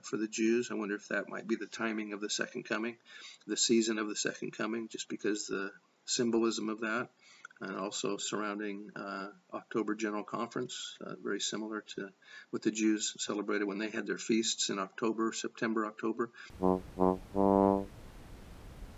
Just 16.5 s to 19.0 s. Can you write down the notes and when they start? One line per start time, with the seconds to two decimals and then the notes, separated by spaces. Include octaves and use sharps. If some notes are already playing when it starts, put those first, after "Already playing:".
16.62 F#2
16.99 F#2
17.36 G2